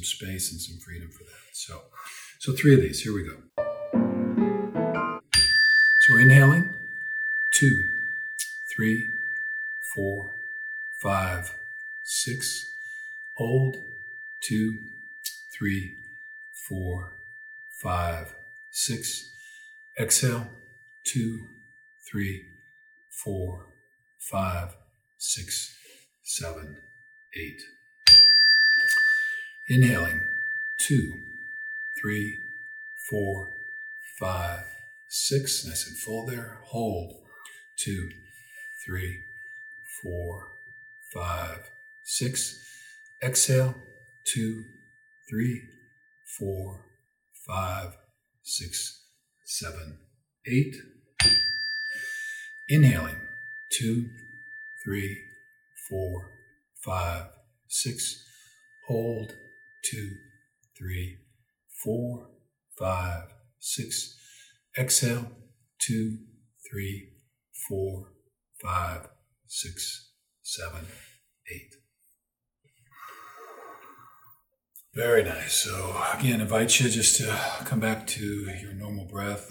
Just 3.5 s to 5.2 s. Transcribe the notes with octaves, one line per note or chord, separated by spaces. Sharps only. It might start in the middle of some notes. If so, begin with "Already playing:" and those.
D5
G2 A#2 C4
G3 G#4
E3 B3 E4 A4
C6 D#6 F6 D7